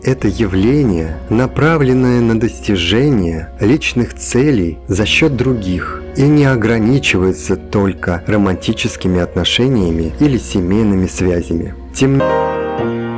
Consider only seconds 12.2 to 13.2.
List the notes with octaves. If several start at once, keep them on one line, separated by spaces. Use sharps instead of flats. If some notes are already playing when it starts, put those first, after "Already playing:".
Already playing: D#2 D#3 G3 C4 C5 D#5 A#5
A#4
A#4
A#2 A#3 A#4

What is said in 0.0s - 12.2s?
Это явление, направленное на достижение личных целей за счет других и не ограничивается только романтическими отношениями или семейными связями. Тем